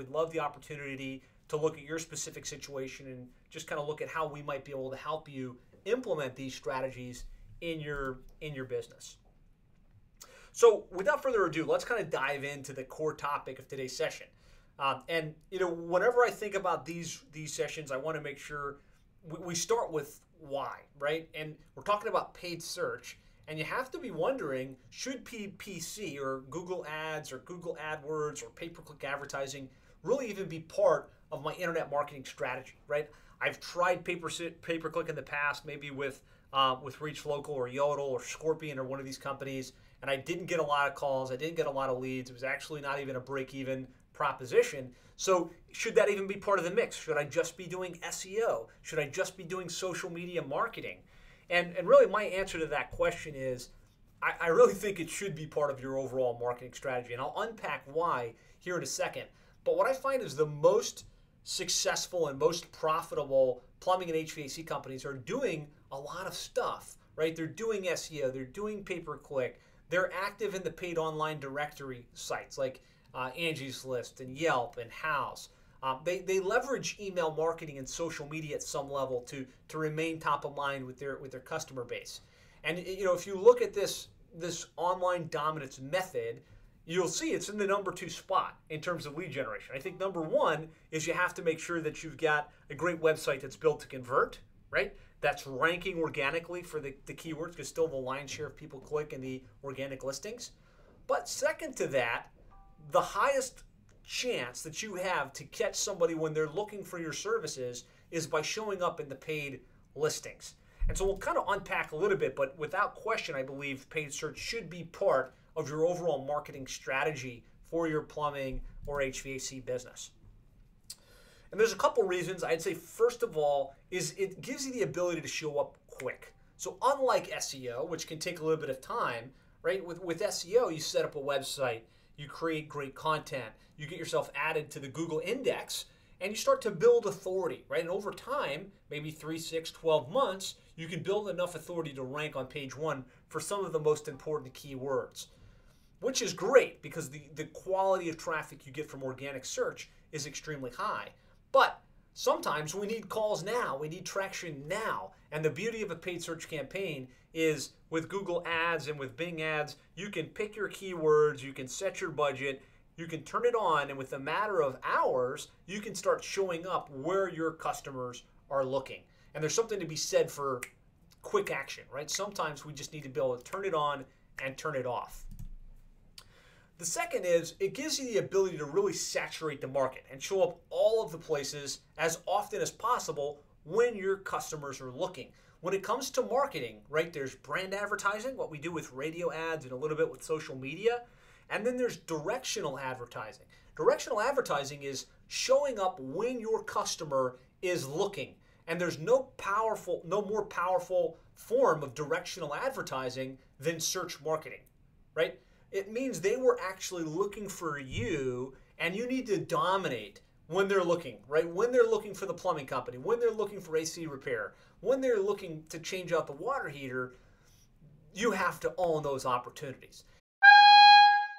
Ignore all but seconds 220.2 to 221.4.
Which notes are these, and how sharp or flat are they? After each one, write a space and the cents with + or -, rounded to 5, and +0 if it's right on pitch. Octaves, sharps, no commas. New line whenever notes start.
G#5 -15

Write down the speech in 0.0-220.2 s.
We'd love the opportunity to look at your specific situation and just kind of look at how we might be able to help you implement these strategies in your in your business. So without further ado, let's kind of dive into the core topic of today's session. Um, and you know, whenever I think about these these sessions, I want to make sure we, we start with why, right? And we're talking about paid search, and you have to be wondering: should PPC or Google Ads or Google AdWords or pay-per-click advertising really even be part of my internet marketing strategy, right? I've tried pay per click in the past, maybe with uh, with Reach Local or Yodle or Scorpion or one of these companies, and I didn't get a lot of calls. I didn't get a lot of leads. It was actually not even a break even proposition. So should that even be part of the mix? Should I just be doing SEO? Should I just be doing social media marketing? And and really, my answer to that question is. I, I really think it should be part of your overall marketing strategy, and I'll unpack why here in a second. But what I find is the most successful and most profitable plumbing and HVAC companies are doing a lot of stuff, right? They're doing SEO, they're doing pay per click, they're active in the paid online directory sites like uh, Angie's List and Yelp and Houzz. Um, they, they leverage email marketing and social media at some level to, to remain top of mind with their with their customer base. And you know, if you look at this this online dominance method, you'll see it's in the number two spot in terms of lead generation. I think number one is you have to make sure that you've got a great website that's built to convert, right? That's ranking organically for the, the keywords because still the lion's share of people click in the organic listings. But second to that, the highest chance that you have to catch somebody when they're looking for your services is by showing up in the paid listings. And so we'll kind of unpack a little bit, but without question, I believe paid search should be part of your overall marketing strategy for your plumbing or HVAC business. And there's a couple reasons. I'd say first of all is it gives you the ability to show up quick. So unlike SEO, which can take a little bit of time, right? With with SEO, you set up a website, you create great content, you get yourself added to the Google index, and you start to build authority, right? And over time, maybe 3, 6, 12 months, you can build enough authority to rank on page 1 for some of the most important keywords which is great because the, the quality of traffic you get from organic search is extremely high. But sometimes we need calls now, we need traction now. And the beauty of a paid search campaign is with Google Ads and with Bing Ads, you can pick your keywords, you can set your budget, you can turn it on, and with a matter of hours, you can start showing up where your customers are looking. And there's something to be said for quick action, right? Sometimes we just need to be able to turn it on and turn it off. The second is it gives you the ability to really saturate the market and show up all of the places as often as possible when your customers are looking. When it comes to marketing, right, there's brand advertising, what we do with radio ads and a little bit with social media, and then there's directional advertising. Directional advertising is showing up when your customer is looking. And there's no powerful no more powerful form of directional advertising than search marketing, right? It means they were actually looking for you and you need to dominate when they're looking, right? When they're looking for the plumbing company, when they're looking for AC repair, when they're looking to change out the water heater, you have to own those opportunities.